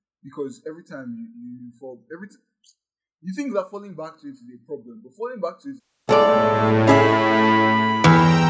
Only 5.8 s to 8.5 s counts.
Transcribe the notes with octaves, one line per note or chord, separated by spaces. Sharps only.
B1 A2 G#3 A4 D5
C#4 G#4 E5 B5
E2 G2 G5 A#5 E6